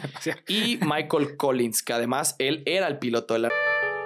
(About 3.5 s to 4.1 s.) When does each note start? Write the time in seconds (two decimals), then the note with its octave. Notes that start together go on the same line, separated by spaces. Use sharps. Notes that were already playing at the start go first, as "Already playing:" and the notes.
Already playing: A4 B4 D5
3.67 A4
3.83 G#4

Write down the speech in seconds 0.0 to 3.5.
Y Michael Collins, que además él era el piloto de la